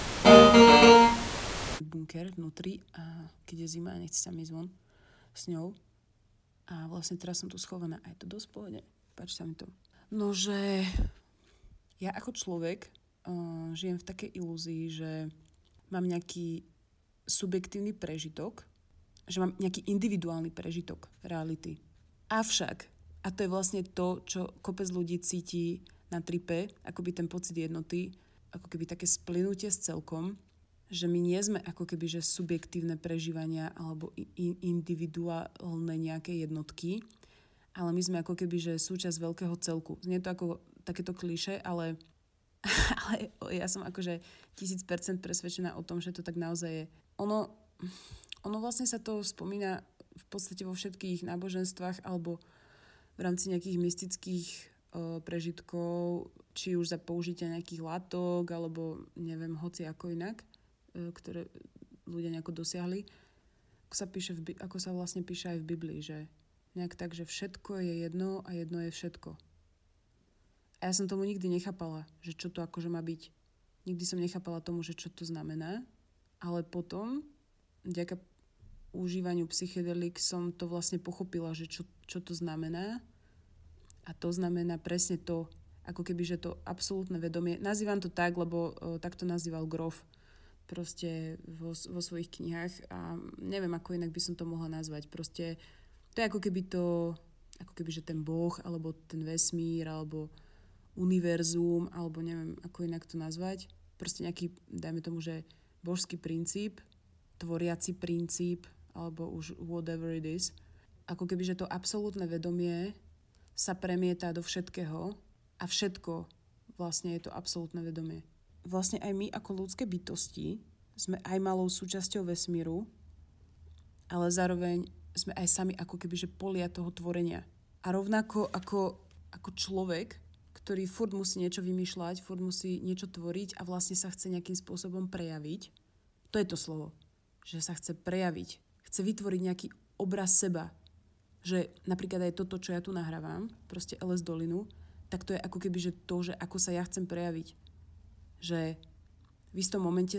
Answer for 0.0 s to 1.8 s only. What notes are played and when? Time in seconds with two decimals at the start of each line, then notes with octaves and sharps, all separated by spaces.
0.25 D#2 G#3
0.54 A#3
0.68 D3
0.82 A#3